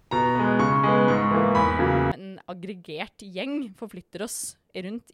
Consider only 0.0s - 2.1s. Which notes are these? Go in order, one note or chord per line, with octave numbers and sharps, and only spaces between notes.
B2 A#5
G#3 B3
C#3 C#6
G#3 B3
G#2 C#6
E3 A#3
E2 B5
C#3 F#3 A#3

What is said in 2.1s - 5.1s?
en aggregert gjeng forflytter oss rundt